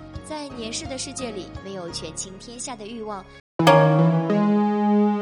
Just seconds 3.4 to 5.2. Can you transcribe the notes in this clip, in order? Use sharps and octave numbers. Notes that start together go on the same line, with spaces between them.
E3
D#3 A#3 C#4
E3
G#3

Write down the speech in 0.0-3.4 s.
在年氏的世界里，没有权倾天下的欲望，